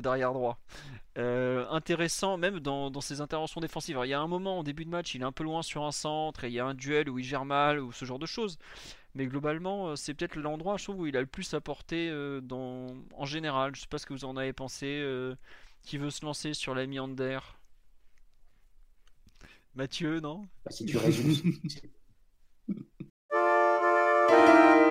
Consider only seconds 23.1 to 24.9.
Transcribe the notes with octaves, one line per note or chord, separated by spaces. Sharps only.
F4 A4 D5
F4 A4 D5
E4 F4 A#4 D#5 G5
D#4
E4